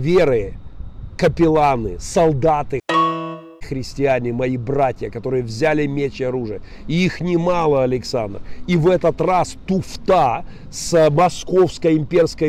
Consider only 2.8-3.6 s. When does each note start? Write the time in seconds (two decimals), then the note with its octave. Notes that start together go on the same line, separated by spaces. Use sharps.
2.89 E3 D#5 C#6